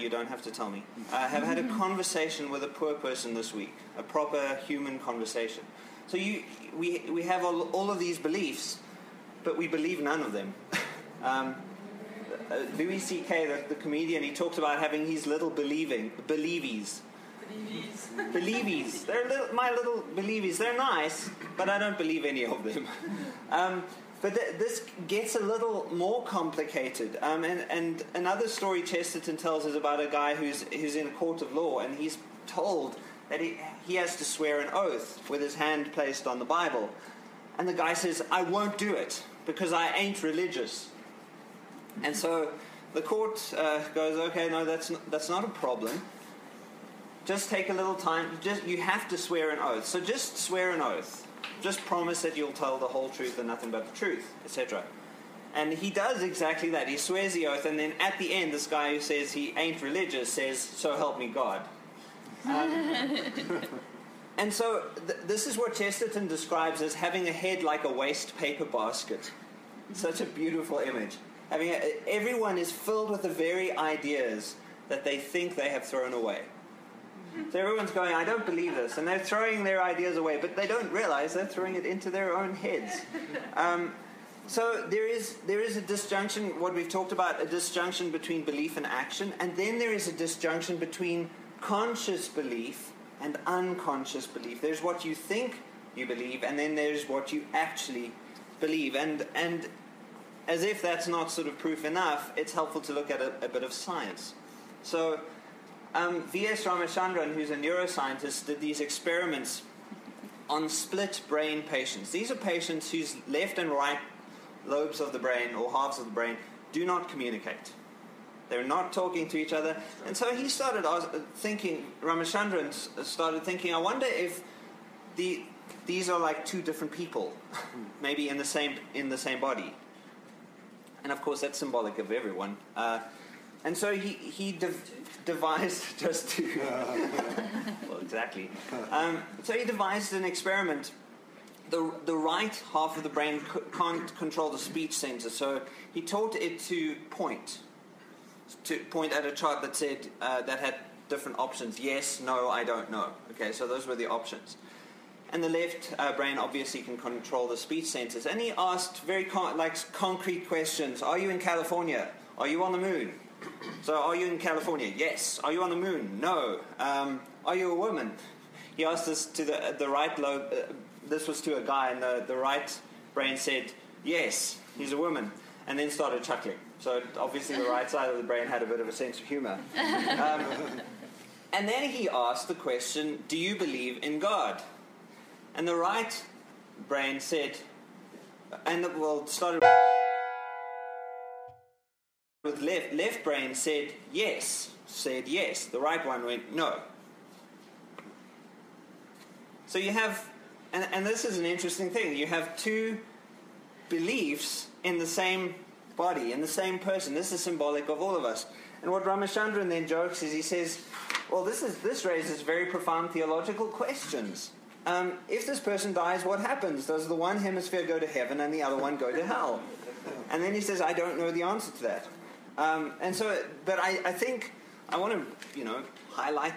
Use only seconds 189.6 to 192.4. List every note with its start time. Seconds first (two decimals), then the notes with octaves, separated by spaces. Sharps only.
189.62 B4 F5 F#5 G#5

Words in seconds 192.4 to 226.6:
with left. Left brain said yes said yes. The right one went no. So you have, and, and this is an interesting thing, you have two beliefs in the same body, in the same person. This is symbolic of all of us. And what Ramachandran then jokes is he says, well, this, is, this raises very profound theological questions. Um, if this person dies, what happens? Does the one hemisphere go to heaven and the other one go to hell? And then he says, I don't know the answer to that. Um, and so, but I, I think I want to, you know, highlight